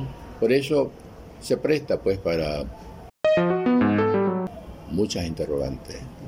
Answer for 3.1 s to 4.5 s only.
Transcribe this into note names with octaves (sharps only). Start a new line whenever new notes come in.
D#5
F3
F#4
B3
G#2
A4
G3
F#3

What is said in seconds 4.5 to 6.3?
muchas interrogantes.